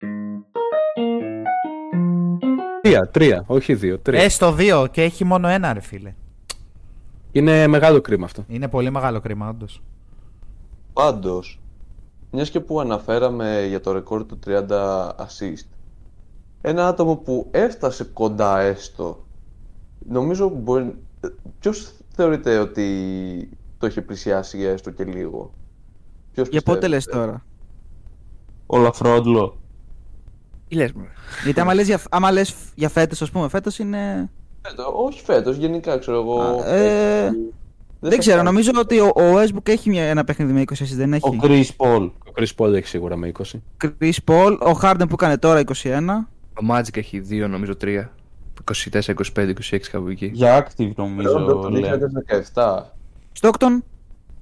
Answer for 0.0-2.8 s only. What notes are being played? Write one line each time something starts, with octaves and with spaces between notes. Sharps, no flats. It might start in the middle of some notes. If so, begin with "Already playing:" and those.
G#2
A#4
D#5
A#3
A2
F#5
D#4
F3
C4
F#4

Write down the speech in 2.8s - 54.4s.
Τρία, τρία, όχι δύο. Τρία. Έστω δύο και έχει μόνο ένα, ρε φίλε. Είναι μεγάλο κρίμα αυτό. Είναι πολύ μεγάλο κρίμα, όντως. Πάντως, μιας και που αναφέραμε για το ρεκόρ του 30 assist, ένα άτομο που έφτασε κοντά έστω, νομίζω μπορεί... Ποιος θεωρείτε ότι το είχε πλησιάσει έστω και λίγο; Ποιος Για πότε λες πιστεύετε; τώρα; Ο Λαφρόντλο. Τι λες, μωρέ; Γιατί άμα λες για, άμα λες για φέτος, ας πούμε, φέτος είναι... Φέτος, όχι φέτος, γενικά ξέρω εγώ. Α, ε, έχει- Δεν, θα ξέρω, φτάσει. νομίζω ότι ο, ο Westbrook έχει μια, ένα παιχνίδι με 20 assist, δεν Ο έχει. Chris Paul. Ο Chris Paul έχει σίγουρα με 20. Chris Paul, ο Harden που έκανε τώρα 21. Ο Magic έχει δύο, νομίζω τρία. 24, 25, 26 κάπου εκεί. Για active Ρόντο νομίζω. το λέει. 2017. Stockton,